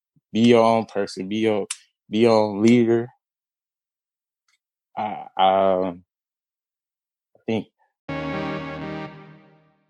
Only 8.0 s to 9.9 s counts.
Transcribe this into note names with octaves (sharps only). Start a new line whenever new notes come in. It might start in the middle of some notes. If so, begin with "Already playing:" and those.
D#2 C#4
D#3 G3
D#2
D#3 G3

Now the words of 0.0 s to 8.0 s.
be your own person, be your, be your own leader. I, um, I think,